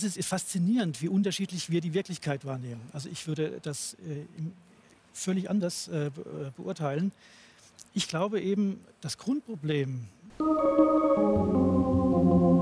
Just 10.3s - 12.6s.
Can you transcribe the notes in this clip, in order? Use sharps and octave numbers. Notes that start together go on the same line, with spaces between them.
D#4
C#5
D#4
C#5
G#3
F#2
C4
C4
F#2
F3
C4